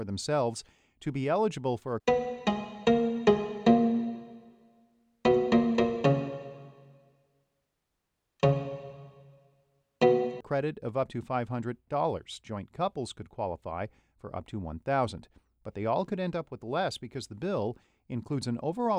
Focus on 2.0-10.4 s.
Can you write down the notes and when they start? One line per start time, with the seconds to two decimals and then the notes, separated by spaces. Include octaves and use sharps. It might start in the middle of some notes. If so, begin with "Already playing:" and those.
2.08 B3 B4
2.47 G#3 G#4
2.87 A#3 A#4
3.27 G#3 G#4
3.67 A#2 A#3
5.25 B2 B3
5.52 A#2 A#3
5.78 A#2 A#3
6.04 C#3 C#4
8.43 C#3 C#4
10.02 B2 B3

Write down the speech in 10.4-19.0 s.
credit of up to $500. Joint couples could qualify for up to $1,000, but they all could end up with less because the bill includes an overall